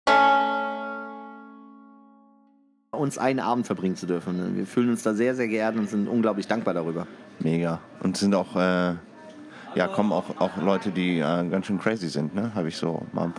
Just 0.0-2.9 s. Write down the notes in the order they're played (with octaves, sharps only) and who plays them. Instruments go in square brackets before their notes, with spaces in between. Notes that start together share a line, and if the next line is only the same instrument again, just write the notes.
[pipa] A3 C#4